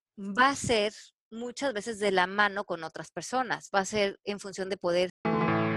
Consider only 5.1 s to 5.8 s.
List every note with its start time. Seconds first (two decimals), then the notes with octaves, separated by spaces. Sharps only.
5.25 E3 A3
5.33 D3
5.41 E3
5.48 A2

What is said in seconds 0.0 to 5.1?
va a ser muchas veces de la mano con otras personas, va a ser en función de poder